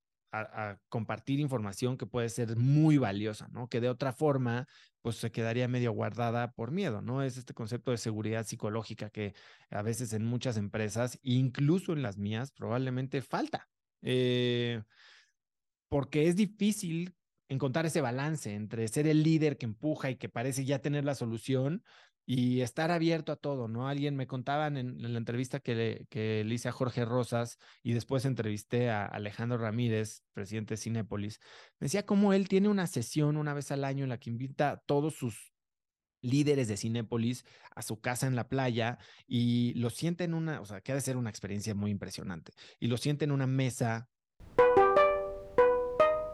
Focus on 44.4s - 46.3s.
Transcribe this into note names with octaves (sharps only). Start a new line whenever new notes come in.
B4
G4
D5
B4
D#5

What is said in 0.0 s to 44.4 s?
a, compartir información que puede ser muy valiosa, ¿no? Que de otra forma, pues se quedaría medio guardada por miedo, ¿no? Es este concepto de seguridad psicológica que a veces en muchas empresas, incluso en las mías, probablemente falta. Eh, porque es difícil encontrar ese balance entre ser el líder que empuja y que parece ya tener la solución y estar abierto a todo, ¿no? Alguien me contaban en, la entrevista que le, que le hice a Jorge Rosas y después entrevisté a Alejandro Ramírez, presidente de Cinépolis, decía cómo él tiene una sesión una vez al año en la que invita a todos sus líderes de Cinépolis a su casa en la playa y lo siente en una, o sea, que ha de ser una experiencia muy impresionante, y lo siente en una mesa